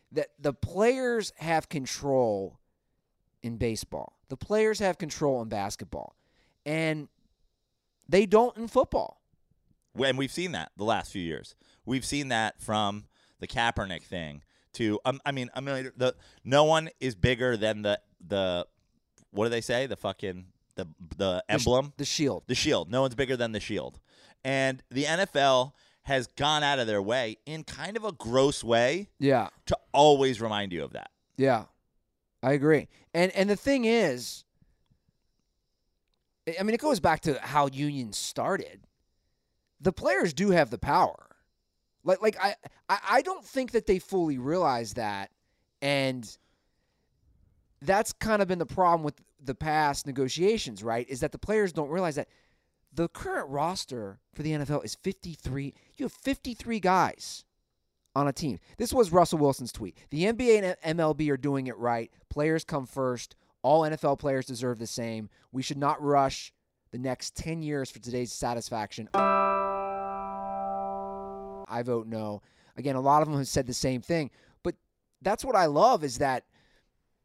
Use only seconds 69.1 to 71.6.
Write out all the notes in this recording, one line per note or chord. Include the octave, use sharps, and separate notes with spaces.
G3 E5